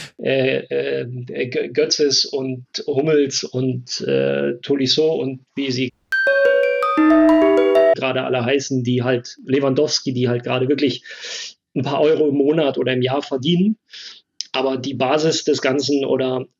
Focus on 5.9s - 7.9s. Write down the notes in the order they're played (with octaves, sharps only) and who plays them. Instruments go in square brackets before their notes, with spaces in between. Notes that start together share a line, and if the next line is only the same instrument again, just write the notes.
[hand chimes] G6
C#5
B4
D7
D#6
D#4
E5
B5
G4
B4
E5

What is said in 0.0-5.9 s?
äh, äh, Götzes und Hummels und äh, Tolisso und wie sie